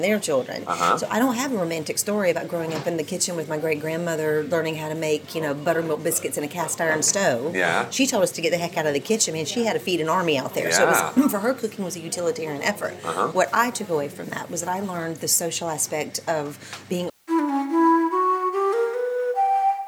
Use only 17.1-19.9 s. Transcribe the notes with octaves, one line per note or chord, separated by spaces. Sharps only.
E4
D4
C#4
E4
F#4
G4
A#4
B4
G5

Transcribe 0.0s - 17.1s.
their children. Uh-huh. So I don't have a romantic story about growing up in the kitchen with my great grandmother learning how to make you know buttermilk biscuits in a cast iron stove. Yeah. She told us to get the heck out of the kitchen. I mean, she had to feed an army out there. So it Yeah. was, for her, cooking was a utilitarian effort. Uh-huh. What I took away from that was that I learned the social aspect of being